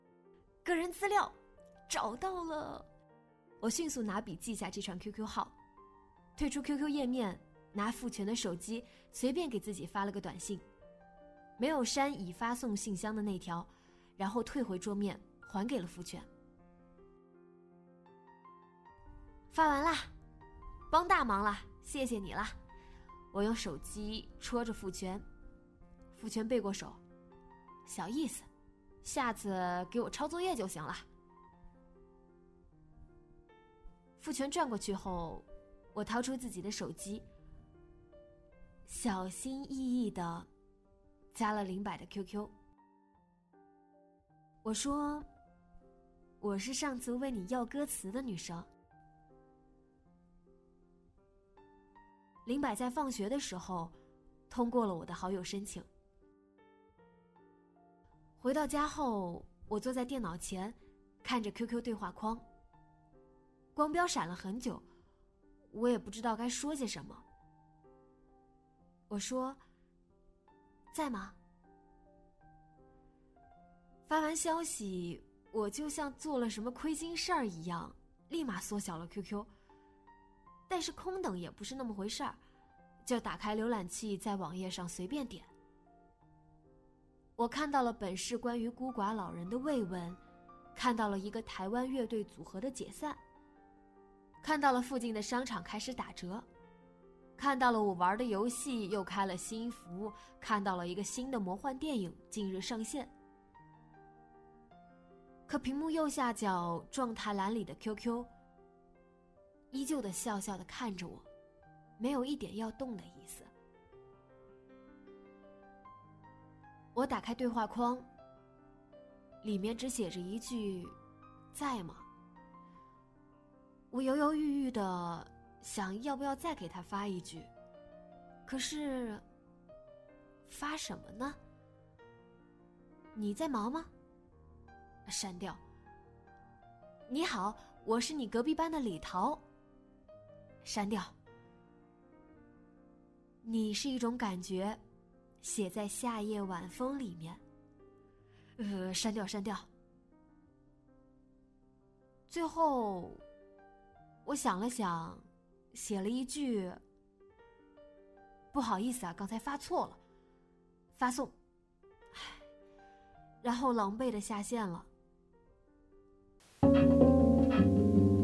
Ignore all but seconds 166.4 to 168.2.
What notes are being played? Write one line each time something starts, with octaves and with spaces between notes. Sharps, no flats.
E2 C#4 C#5
E2
C#5
E2 C4 C5
A#3
C#4
G2
G#3
G2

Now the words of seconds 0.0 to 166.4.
个人资料，找到了。我迅速拿笔记下这串 QQ 号，退出 QQ 页面，拿付全的手机，随便给自己发了个短信。没有删已发送信箱的那条，然后退回桌面，还给了付权。发完啦，帮大忙了，谢谢你了。我用手机戳着付权，付权背过手，小意思，下次给我抄作业就行了。付权转过去后，我掏出自己的手机，小心翼翼的 加了林柏的 QQ。我说：“我是上次问你要歌词的女生。”林柏在放学的时候通过了我的好友申请。回到家后，我坐在电脑前，看着 QQ 对话框。光标闪了很久，我也不知道该说些什么。我说：“在吗？”发完消息，我就像做了什么亏心事儿一样，立马缩小了 QQ。但是空等也不是那么回事儿，就打开浏览器，在网页上随便点。我看到了本市关于孤寡老人的慰问，看到了一个台湾乐队组合的解散。看到了附近的商场开始打折，看到了我玩的游戏又开了新服，看到了一个新的魔幻电影近日上线。可屏幕右下角状态栏里的 QQ，依旧的笑笑的看着我，没有一点要动的意思。我打开对话框，里面只写着一句：“在吗？”我犹犹豫豫的想要不要再给他发一句，可是发什么呢？你在忙吗？删掉。你好，我是你隔壁班的李桃。删掉。你是一种感觉，写在夏夜晚风里面。呃，删掉，删掉。最后。我想了想，写了一句：“不好意思啊，刚才发错了，发送。”，然后狼狈的下线了。